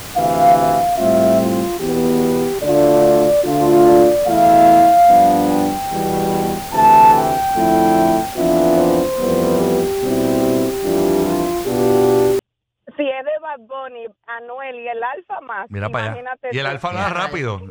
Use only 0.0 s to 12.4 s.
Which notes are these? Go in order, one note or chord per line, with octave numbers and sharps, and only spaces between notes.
D2 C3 E3 F5
F5
A2 G3 C4 F4 E5
F4
E2 B2 B3 G4
D2 D3 A3 D4 F4 D5
D2 D3 A3 D4 F4
D5
E2 B2 A3 E4 F5
G2 F3 B3 D4
G5
E2 B2 G3
D2 C3 E3 A3 A5
G5
F2 D3 A3 E4
F2 E3 B3 D4 F4 E5
C5
F2 E3 G3 B3
G4
B2 G3 C4 E4
G4
F2 E3 G3 D4 F4
F4
B2 B3 D4 F4 G4